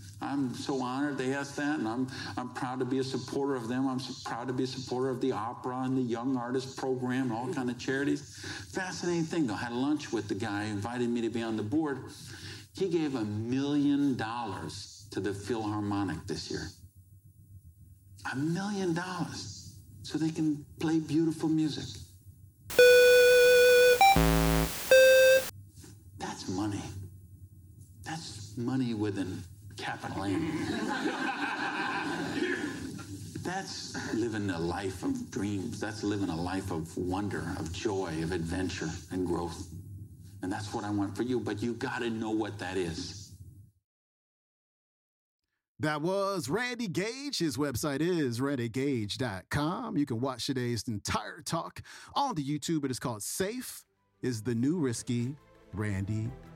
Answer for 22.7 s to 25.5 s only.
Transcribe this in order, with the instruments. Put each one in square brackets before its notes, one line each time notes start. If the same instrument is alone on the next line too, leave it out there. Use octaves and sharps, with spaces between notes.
[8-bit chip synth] B4
G5
A1
C5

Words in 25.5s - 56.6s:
That's money. That's money with a capital M. That's living a life of dreams. That's living a life of wonder, of joy, of adventure and growth. And that's what I want for you, but you got to know what that is. That was Randy Gage. His website is randygage.com. You can watch today's entire talk on the YouTube. It is called Safe is the New Risky Randy